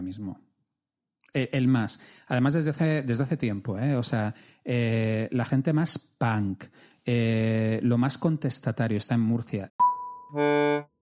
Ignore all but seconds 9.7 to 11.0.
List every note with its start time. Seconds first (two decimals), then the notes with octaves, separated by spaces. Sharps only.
9.80 B5
10.32 D3